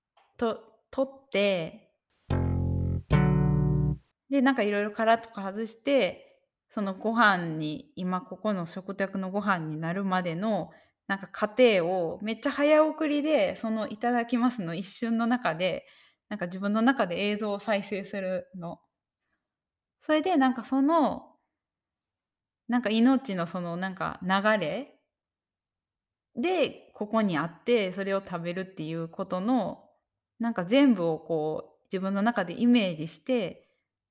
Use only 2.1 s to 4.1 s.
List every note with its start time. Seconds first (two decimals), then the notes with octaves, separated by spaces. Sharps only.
2.30 F1
3.10 B1 D3 F#3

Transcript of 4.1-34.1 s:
でなんかいろいろ殻とか外してそのご飯に今ここの食卓のご飯になるまでのなんか過程をめっちゃ早送りでその「いただきます」の一瞬の中でなんか自分の中で映像を再生するの。それでなんかそのなんか命のそのなんか流れでここにあってそれを食べるっていうことのなんか全部をこう自分の中でイメージして